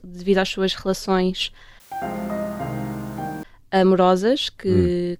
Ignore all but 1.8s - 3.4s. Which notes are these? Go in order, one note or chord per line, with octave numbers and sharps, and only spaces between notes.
G5
C2 C3 F3 G#3 F5
D#5
C2 C3 D#3 G#3 D#4 F5
D#3 G3 A#3 D#4 G5